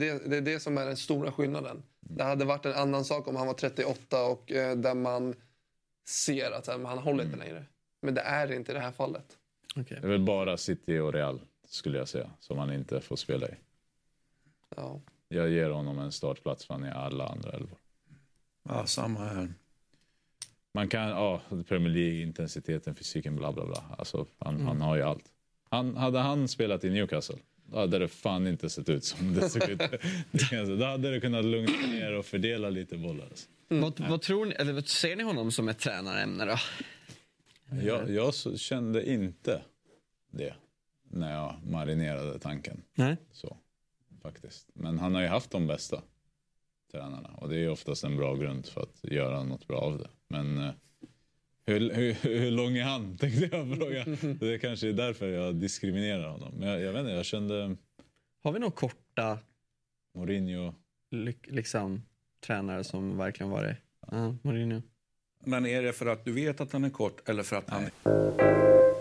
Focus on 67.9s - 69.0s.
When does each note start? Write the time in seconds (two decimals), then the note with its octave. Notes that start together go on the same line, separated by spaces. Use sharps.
68.06 G#1
68.39 G#1 E4 G4 C5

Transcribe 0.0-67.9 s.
det, det är det som är den stora skillnaden. Det hade varit en annan sak om han var 38 och eh, där man ser att här, han håller inte längre. Men det är inte i det här fallet. Okej. Det är väl bara City och Real skulle jag säga som han inte får spela i. Ja. Jag ger honom en startplats för han är alla andra elvor. Ja, samma här. Man kan, ja, Premier League, intensiteten, fysiken, bla bla bla. Alltså, han, han har ju allt. Han, hade han spelat i Newcastle, då hade det fan inte sett ut som det såg ut. Säga. Då hade det kunnat lugna ner och fördela lite bollar. Alltså. Vad, vad tror ni, eller vad ser ni honom som ett tränarämne då? Jag, jag kände inte det när jag marinerade tanken. Nej. Så, faktiskt. Men han har ju haft de bästa tränarna och det är oftast en bra grund för att göra något bra av det. Men eh, hur, hur, hur lång är han, tänkte jag fråga. Det är kanske är därför jag diskriminerar honom. Men jag, jag vet inte, jag kände Har vi några korta Mourinho, ly- liksom, tränare som verkligen varit... Ja, Mourinho. Men är det för att du vet att han är kort eller för att han